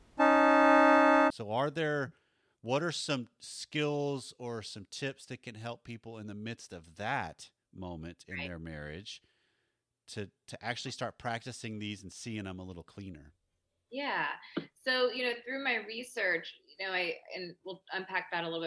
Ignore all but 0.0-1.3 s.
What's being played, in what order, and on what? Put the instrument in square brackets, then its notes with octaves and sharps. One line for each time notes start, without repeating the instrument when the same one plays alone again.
[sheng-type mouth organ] C#4 D#4 A5